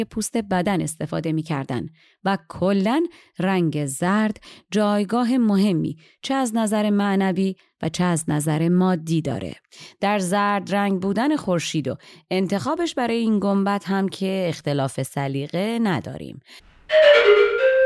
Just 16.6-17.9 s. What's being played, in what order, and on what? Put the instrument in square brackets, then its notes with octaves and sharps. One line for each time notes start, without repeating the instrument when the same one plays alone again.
[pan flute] D#5
D5
A#4
G#4
A#4
C5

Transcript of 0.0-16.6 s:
پوست بدن استفاده می‌کردن و کلا رنگ زرد جایگاه مهمی چه از نظر معنوی و چه از نظر مادی داره. در زرد رنگ بودن خورشید و انتخابش برای این گنبد هم که اختلاف سلیقه نداریم.